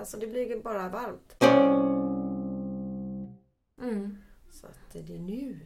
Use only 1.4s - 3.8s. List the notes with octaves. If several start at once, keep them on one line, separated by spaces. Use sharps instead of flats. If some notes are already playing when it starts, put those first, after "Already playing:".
C2 C#4 C5 D5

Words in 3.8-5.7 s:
Mm. Så att det är nu.